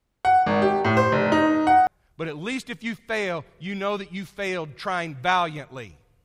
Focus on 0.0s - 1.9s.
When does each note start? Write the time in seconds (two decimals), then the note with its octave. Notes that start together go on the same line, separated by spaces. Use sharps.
0.25 F#5
0.46 G#1
0.62 G4
0.85 A2
0.97 C5
1.12 F1
1.32 D#4
1.67 F#5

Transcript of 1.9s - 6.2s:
But at least if you fail, you know that you failed trying valiantly.